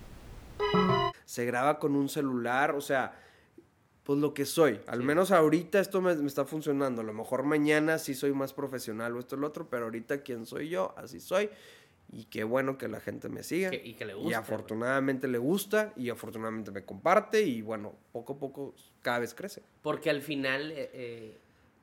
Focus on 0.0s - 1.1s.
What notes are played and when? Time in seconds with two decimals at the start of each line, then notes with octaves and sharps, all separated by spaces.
0.60 G#4 B5
0.74 F#3
0.89 C3 F4 B5